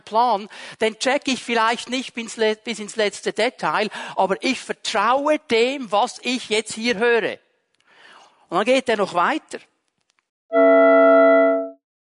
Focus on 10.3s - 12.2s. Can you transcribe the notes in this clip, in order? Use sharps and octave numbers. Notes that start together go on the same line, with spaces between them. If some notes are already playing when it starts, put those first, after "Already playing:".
C#4 A#4 E5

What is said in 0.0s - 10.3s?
Plan, den check ich vielleicht nicht bis ins letzte Detail, aber ich vertraue dem, was ich jetzt hier höre. Und dann geht er noch weiter.